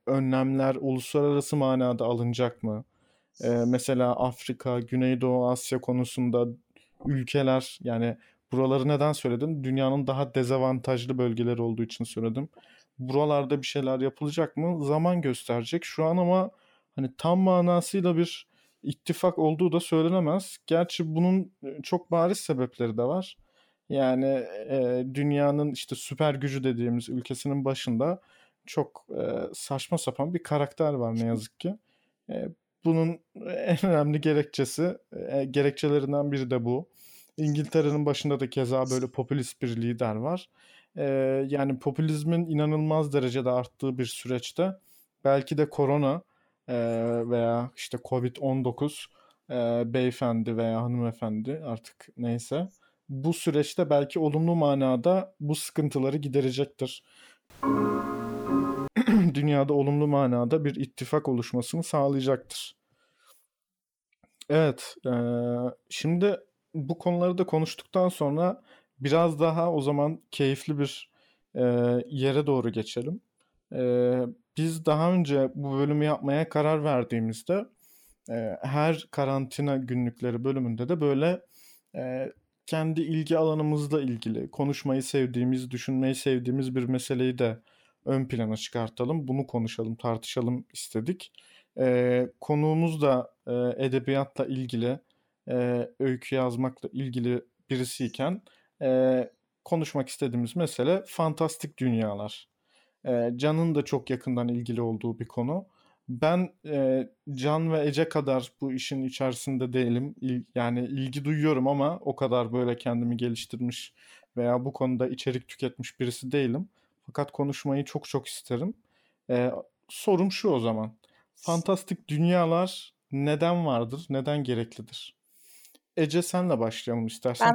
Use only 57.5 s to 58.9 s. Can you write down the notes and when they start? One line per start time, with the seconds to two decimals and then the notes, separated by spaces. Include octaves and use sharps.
57.63 A#2 G#3 C#4 C#6 F6
57.77 C6 D#6
58.46 C#3 G3 C#4 C6 D#6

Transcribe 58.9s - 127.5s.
Dünyada olumlu manada bir ittifak oluşmasını sağlayacaktır. Evet, e, şimdi bu konuları da konuştuktan sonra biraz daha o zaman keyifli bir e, yere doğru geçelim. E, biz daha önce bu bölümü yapmaya karar verdiğimizde e, her karantina günlükleri bölümünde de böyle e, kendi ilgi alanımızla ilgili konuşmayı sevdiğimiz, düşünmeyi sevdiğimiz bir meseleyi de ön plana çıkartalım. Bunu konuşalım, tartışalım istedik. E, konuğumuz da e, edebiyatla ilgili, e, öykü yazmakla ilgili birisiyken e, konuşmak istediğimiz mesele fantastik dünyalar. E, Can'ın da çok yakından ilgili olduğu bir konu. Ben e, Can ve Ece kadar bu işin içerisinde değilim. İl, yani ilgi duyuyorum ama o kadar böyle kendimi geliştirmiş veya bu konuda içerik tüketmiş birisi değilim. Fakat konuşmayı çok çok isterim. E, sorum şu o zaman. Fantastik dünyalar neden vardır, neden gereklidir? Ece senle başlayalım istersen.